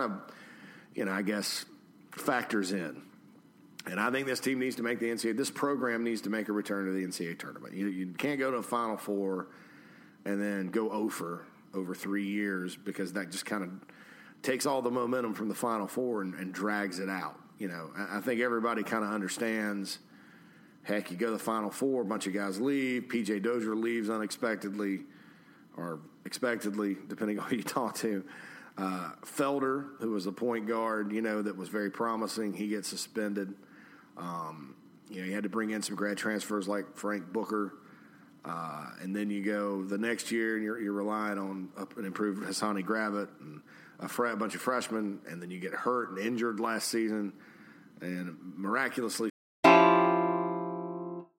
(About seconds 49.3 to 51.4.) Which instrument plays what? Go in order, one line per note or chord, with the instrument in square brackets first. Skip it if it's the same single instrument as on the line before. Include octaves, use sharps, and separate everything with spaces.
[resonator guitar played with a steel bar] F3 C#4 E4 F4 G4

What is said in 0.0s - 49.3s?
of you know, I guess factors in. And I think this team needs to make the NCAA. This program needs to make a return to the NCAA tournament. You, you can't go to a Final Four and then go over over three years because that just kind of takes all the momentum from the Final Four and, and drags it out. You know, I, I think everybody kind of understands. Heck, you go to the Final Four, a bunch of guys leave. PJ Dozier leaves unexpectedly, or expectedly, depending on who you talk to. Uh, Felder, who was a point guard, you know, that was very promising, he gets suspended. Um, you know, you had to bring in some grad transfers like Frank Booker. Uh, and then you go the next year and you're, you're relying on an improved Hassani Gravett and a, fr- bunch of freshmen, and then you get hurt and injured last season and miraculously